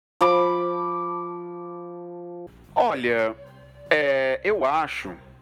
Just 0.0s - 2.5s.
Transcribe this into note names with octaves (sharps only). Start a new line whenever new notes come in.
F3 B5 D6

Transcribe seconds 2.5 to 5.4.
Olha, é, eu acho